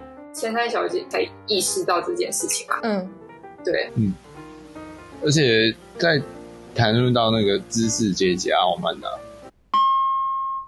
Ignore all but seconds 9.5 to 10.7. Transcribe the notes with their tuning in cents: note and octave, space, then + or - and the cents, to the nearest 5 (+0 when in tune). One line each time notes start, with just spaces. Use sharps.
C6 +45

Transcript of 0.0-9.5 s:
千山小姐才意识到这件事情嘛。嗯，对，嗯，而且在谈论到那个知识阶级傲慢呢、啊，